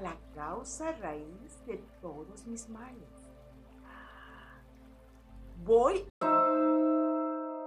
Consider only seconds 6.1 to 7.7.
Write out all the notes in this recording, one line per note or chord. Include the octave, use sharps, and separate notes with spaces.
D#4 C5 E5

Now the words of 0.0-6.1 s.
la causa raíz de todos mis males. Voy